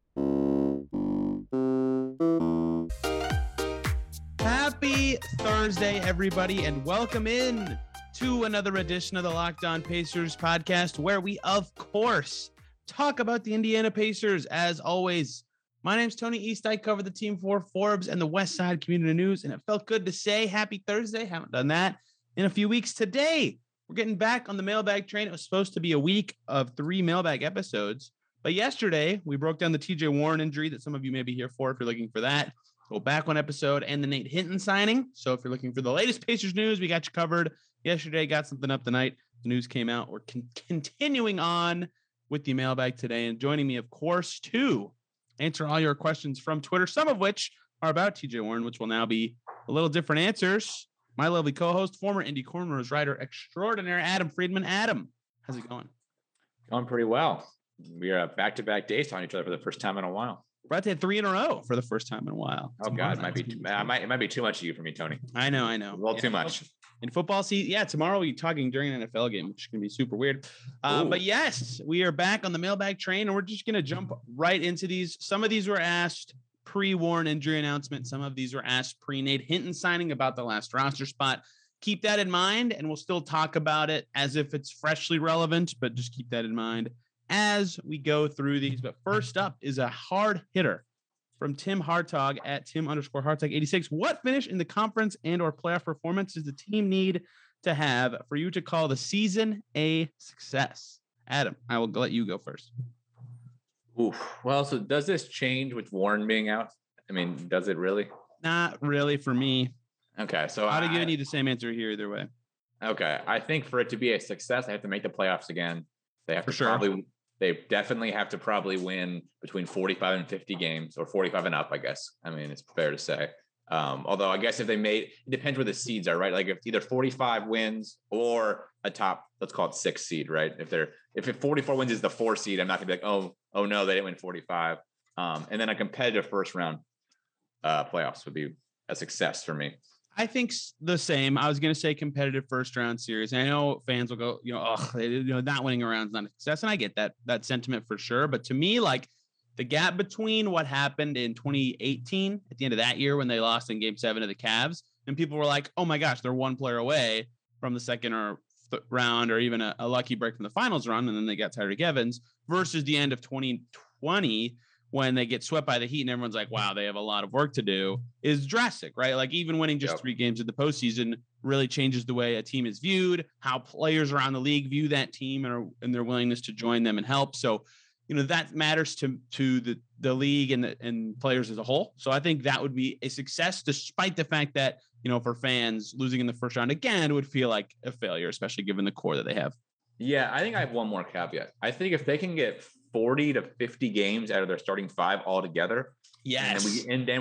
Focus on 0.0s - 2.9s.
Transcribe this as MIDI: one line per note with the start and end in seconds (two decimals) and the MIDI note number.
0.17 0.80 37
0.93 1.38 31
1.53 2.11 48
2.20 2.37 52
2.40 2.83 40